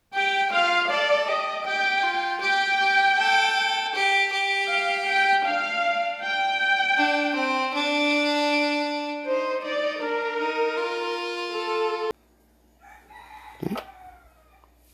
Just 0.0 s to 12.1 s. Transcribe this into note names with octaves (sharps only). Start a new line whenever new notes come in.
G4 G5
F4 F5
A4 D5
G4 D#5
G4 G5
F4
G4 G5
G4
A4
G4
G4
F5
G5
D4 F5
G5
D4
C4
D4
D#4 C5
D#4 D5
D4 A#4
D#4
F4
A4